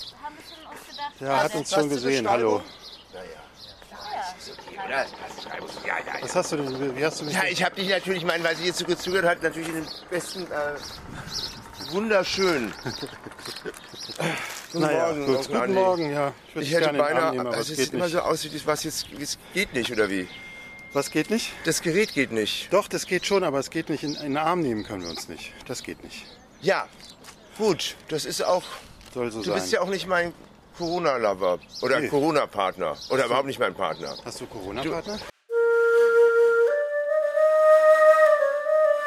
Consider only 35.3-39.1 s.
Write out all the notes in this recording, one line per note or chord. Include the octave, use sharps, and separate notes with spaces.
A#4
D5
D#5
D5
D#5
D5
C#5
D5
D#5
D5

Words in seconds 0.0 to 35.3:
haben wir schon uns gedacht. Ja, hat uns schon gesehen. Hallo. Naja, Ja. ist okay, oder? Ja, ja. Was hast du denn, wie hast du mich Ja, ich habe dich natürlich, mein, weil sie jetzt so gezögert hat, natürlich in den besten, äh, wunderschön. Guten naja, Morgen, gut. Guten Andi. Morgen, ja. Ich Ich hätte beinahe, nehmen, aber also es sieht immer nicht. so aus, wie was jetzt, es geht nicht, oder wie? Was geht nicht? Das Gerät geht nicht. Doch, das geht schon, aber es geht nicht. In, in den Arm nehmen können wir uns nicht. Das geht nicht. Ja, gut, das ist auch, Soll so du sein. bist ja auch nicht mein Corona-Lover oder Nee. Corona-Partner oder überhaupt nicht mein Partner. Hast du Du, Corona-Partner?